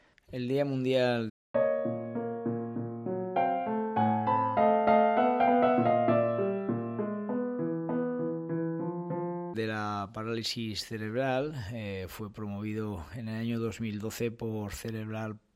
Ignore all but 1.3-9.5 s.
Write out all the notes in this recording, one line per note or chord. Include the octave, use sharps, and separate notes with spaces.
A#3 C#5 D#5
A#2
A#3
A#2
A#2
F#3
C4 F5 G5
A3
A2 F#5 G#5
C4 A5 B5
A3 D#5 F5
A3 D#5 F5
B3 E5 F#5
F5 G5
B3
E5 F#5
A#2
D#5 F5
A#2 D5 E5
G3
A#2
G#3
B3
E3
B3
E3
E3
F3
F3